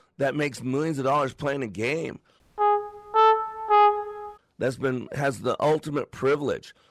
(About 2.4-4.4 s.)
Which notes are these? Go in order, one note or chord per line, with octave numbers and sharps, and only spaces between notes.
G#4
A4
G#4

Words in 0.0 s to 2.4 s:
that makes millions of dollars playing a game